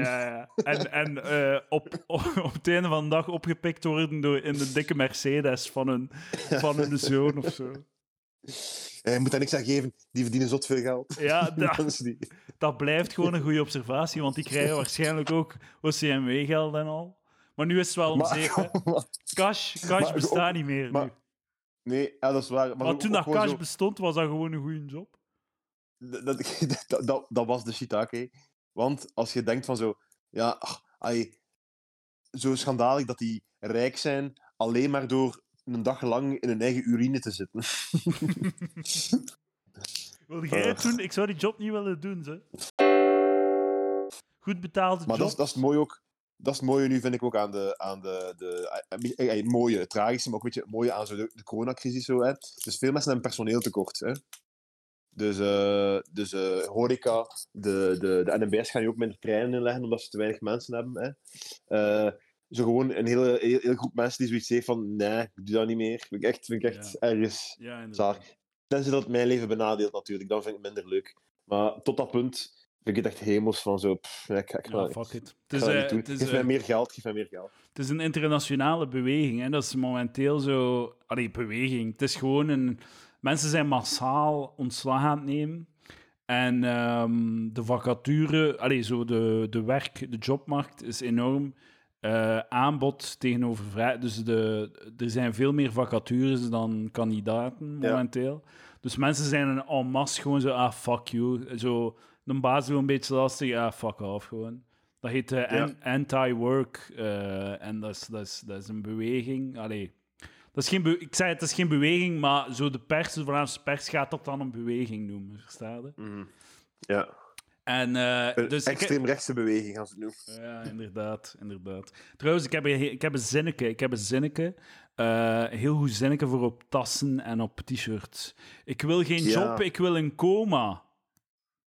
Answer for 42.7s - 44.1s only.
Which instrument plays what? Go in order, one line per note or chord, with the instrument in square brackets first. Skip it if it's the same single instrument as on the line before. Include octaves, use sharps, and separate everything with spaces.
[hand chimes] D4 G4 B4 C#5 E5 F#5